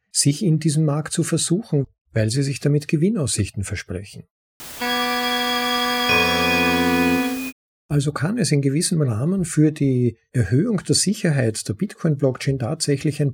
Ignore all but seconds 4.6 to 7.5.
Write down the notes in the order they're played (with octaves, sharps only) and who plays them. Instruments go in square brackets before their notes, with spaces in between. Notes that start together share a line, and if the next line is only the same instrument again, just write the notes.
[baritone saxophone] B3 [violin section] D6 G#6
[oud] F2 [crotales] D#7